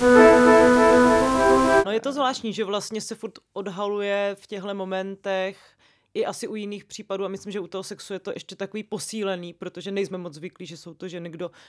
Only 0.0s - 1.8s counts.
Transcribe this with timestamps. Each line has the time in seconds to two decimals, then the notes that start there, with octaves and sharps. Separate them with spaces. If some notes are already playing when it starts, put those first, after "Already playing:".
0.01 B3
0.15 E4 A4
0.30 B3
0.46 E4 A4
0.60 B3
0.75 E4 A4
0.89 B3
1.04 E4 A4
1.20 C4
1.33 E4 G4
1.48 C4
1.64 E4 G4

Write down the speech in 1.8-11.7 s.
No je to zvláštní, že vlastně se furt odhaluje v těchto momentech i asi u jiných případů a myslím, že u toho sexu je to ještě takový posílený, protože nejsme moc zvyklí, že jsou to ženy, kdo